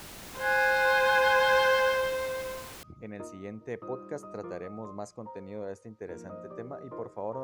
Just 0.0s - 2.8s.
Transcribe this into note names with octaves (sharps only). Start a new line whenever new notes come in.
C5 G#5 F#6 G#6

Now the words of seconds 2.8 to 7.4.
En el siguiente podcast trataremos más contenido de este interesante tema y por favor no